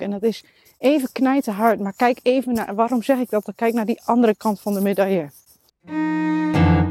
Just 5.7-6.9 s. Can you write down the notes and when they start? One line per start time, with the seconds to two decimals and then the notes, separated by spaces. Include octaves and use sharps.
5.85 F3 D#4
6.54 F2 D3 E3